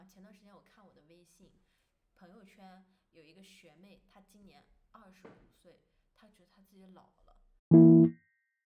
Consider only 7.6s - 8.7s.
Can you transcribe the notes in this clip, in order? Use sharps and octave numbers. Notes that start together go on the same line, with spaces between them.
E3 A#3 E4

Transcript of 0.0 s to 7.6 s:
前段时间我看我的微信朋友圈有一个学妹，她今年二十五岁，她觉得她自己老了。